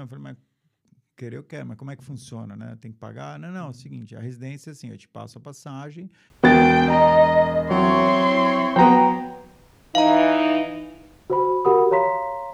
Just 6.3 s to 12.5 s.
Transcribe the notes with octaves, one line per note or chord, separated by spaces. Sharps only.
E1 B3 F#4 G5 A6
D#5 A#5
F#3 C4 E4 C#5 C6
F#3 B3 G5 A#5
E3 D#4 F5 A#5
F#4 C5 B5
F#4 G4 A#4 F#5 B5 D#6
C#5 F5 A#5 C6 B6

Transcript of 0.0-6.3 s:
Eu falei: Mas querer eu quero, mas como é que funciona, né? Tem que pagar? Não, não, é o seguinte: a residência, assim, eu te passo a passagem,